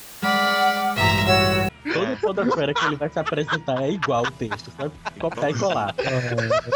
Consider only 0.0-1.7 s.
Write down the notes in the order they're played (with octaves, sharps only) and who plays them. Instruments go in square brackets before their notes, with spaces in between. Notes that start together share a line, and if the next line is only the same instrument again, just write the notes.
[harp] G#3 [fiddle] D5 B5 [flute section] F#5 D6 F6
[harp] A1 G2 B2 [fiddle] E5 A#5
[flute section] F#4 C#5 F#5 [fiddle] E6